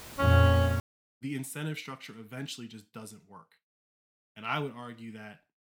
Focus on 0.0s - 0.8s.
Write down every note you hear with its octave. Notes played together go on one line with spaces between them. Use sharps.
F2 A#2 C#4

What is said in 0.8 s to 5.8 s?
the incentive structure eventually just doesn't work. And I would argue that